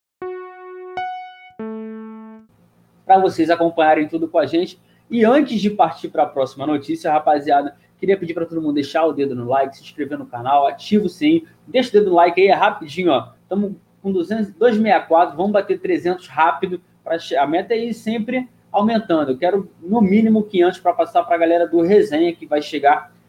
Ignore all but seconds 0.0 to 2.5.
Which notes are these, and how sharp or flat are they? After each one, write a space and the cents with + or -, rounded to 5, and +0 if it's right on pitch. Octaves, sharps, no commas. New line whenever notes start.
F#4 -15
F#5 -10
A3 +0